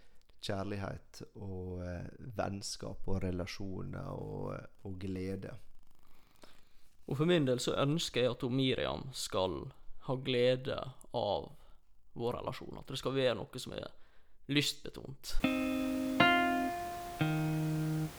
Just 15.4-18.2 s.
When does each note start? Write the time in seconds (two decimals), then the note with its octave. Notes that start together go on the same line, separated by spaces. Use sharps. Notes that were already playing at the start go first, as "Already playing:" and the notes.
15.44 C4 D#4
16.20 F4
17.21 D#3